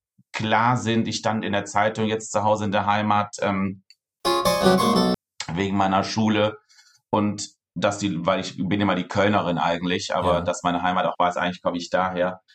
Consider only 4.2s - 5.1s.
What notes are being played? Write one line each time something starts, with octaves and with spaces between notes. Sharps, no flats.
C#4 F4 G#4
C5 D5 D#5 G#5 C#6
C2 E3 F#3 G4
G#2 A#3 C6 C#6
B1 A4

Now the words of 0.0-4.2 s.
klar sind. Ich stand in der Zeitung jetzt zu Hause in der Heimat ähm,